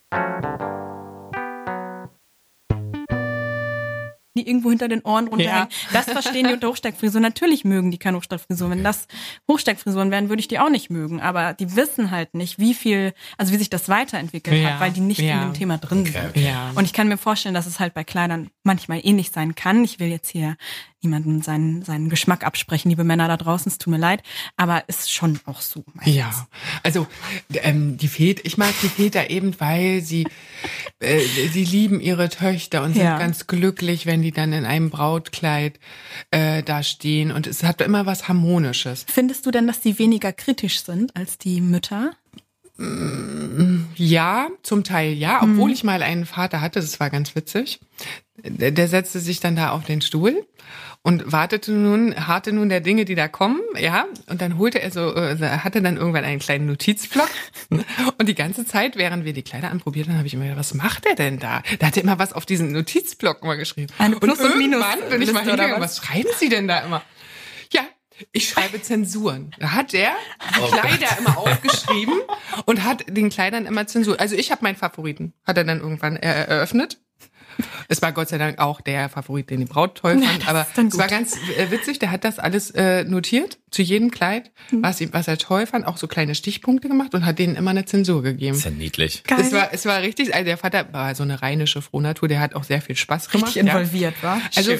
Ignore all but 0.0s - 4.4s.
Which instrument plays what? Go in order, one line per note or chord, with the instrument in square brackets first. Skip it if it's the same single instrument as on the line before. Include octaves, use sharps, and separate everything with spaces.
[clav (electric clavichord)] F3 F#3 A3 C#4 F#4
C2 D3
G2 D3 A#3
B3 G4
F#3 B3
[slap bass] G#2
D4
[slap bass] G2 A#2 B3 [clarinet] D5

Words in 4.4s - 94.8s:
die irgendwo hinter den Ohren runterhängen. Ja. Das verstehen die unter Hochsteckfrisur. Natürlich mögen die keine Hochsteckfrisur. Wenn das Hochsteckfrisuren wären, würde ich die auch nicht mögen. Aber die wissen halt nicht, wie viel, also wie sich das weiterentwickelt ja. hat, weil die nicht ja. in dem Thema drin okay. sind. Ja. Und ich kann mir vorstellen, dass es halt bei Kleidern manchmal ähnlich sein kann. Ich will jetzt hier niemanden seinen, seinen Geschmack absprechen, liebe Männer da draußen, es tut mir leid, aber ist schon auch so. Meistens. Ja, also ähm, die Väter, ich mag die Väter eben, weil sie, äh, sie lieben ihre Töchter und sind ja. ganz glücklich, wenn die dann in einem Brautkleid äh, da stehen und es hat immer was Harmonisches. Findest du denn, dass die weniger kritisch sind als die Mütter? Ja, zum Teil ja, obwohl mhm. ich mal einen Vater hatte, das war ganz witzig. Der, setzte sich dann da auf den Stuhl und wartete nun, harte nun der Dinge, die da kommen, ja, und dann holte er so, äh, hatte dann irgendwann einen kleinen Notizblock und die ganze Zeit, während wir die Kleider anprobiert haben, habe ich immer gedacht, was macht er denn da? Da hat er immer was auf diesen Notizblock mal geschrieben. Eine Plus- und, und Minus. Bin ich mal hingegangen, was? was schreiben Sie denn da immer? Ich schreibe Zensuren. Da hat er die oh Kleider Gott. immer aufgeschrieben und hat den Kleidern immer Zensur. Also ich habe meinen Favoriten, hat er dann irgendwann eröffnet. Es war Gott sei Dank auch der Favorit, den die Braut toll fand. Ja, aber es war ganz äh, witzig, der hat das alles äh, notiert, zu jedem Kleid, mhm. was, ihm, was er toll fand, auch so kleine Stichpunkte gemacht und hat denen immer eine Zensur gegeben. ist ja niedlich. Geil. Es war, es war richtig, also der Vater war so eine rheinische Frohnatur, der hat auch sehr viel Spaß gemacht. Richtig involviert, ja. war. Also Schön.